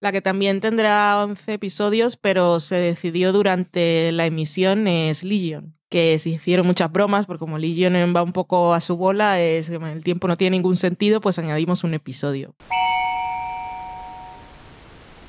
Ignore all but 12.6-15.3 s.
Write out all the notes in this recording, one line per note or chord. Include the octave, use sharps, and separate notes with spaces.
F#5 A#5 C#7 D7 E7 F#7